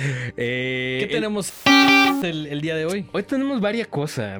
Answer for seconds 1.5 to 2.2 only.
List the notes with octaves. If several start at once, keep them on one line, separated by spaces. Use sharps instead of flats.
C#4 G4
G4